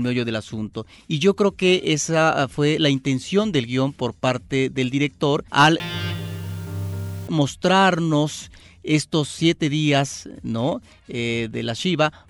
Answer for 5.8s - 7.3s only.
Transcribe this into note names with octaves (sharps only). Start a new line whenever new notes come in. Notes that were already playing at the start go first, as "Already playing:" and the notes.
Already playing: A1 E3 F3
G2
G2
A#3
G2
A#3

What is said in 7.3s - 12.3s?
mostrarnos estos siete días ¿no? Eh, de la Shiva